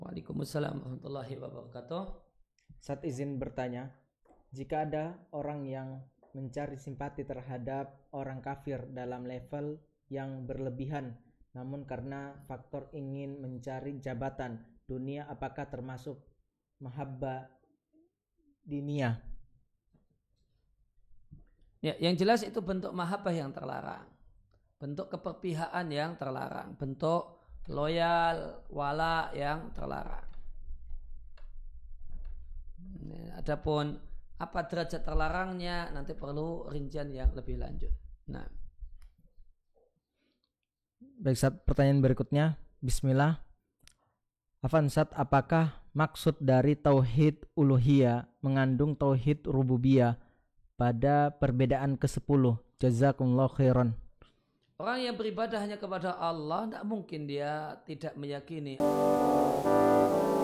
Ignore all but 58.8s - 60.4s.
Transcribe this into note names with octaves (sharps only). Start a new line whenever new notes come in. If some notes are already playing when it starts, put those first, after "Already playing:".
Already playing: G2 D3 G3 B3 D4
D2 C#3 F#3
A1 A2 G3 B3 D4
G2 E3 G3 A3 C#4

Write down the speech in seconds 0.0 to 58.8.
Waalaikumsalam warahmatullahi wabarakatuh. Saat izin bertanya, jika ada orang yang mencari simpati terhadap orang kafir dalam level yang berlebihan, namun karena faktor ingin mencari jabatan dunia, apakah termasuk mahabba dinia? Ya, yang jelas itu bentuk mahabbah yang terlarang bentuk keperpihakan yang terlarang, bentuk loyal, wala yang terlarang. Adapun apa derajat terlarangnya nanti perlu rincian yang lebih lanjut. Nah. Baik, saat pertanyaan berikutnya. Bismillah. Afan Sat, apakah maksud dari tauhid uluhiyah mengandung tauhid rububiyah pada perbedaan ke-10? Jazakumullah khairan. Orang yang beribadah hanya kepada Allah, tidak mungkin dia tidak meyakini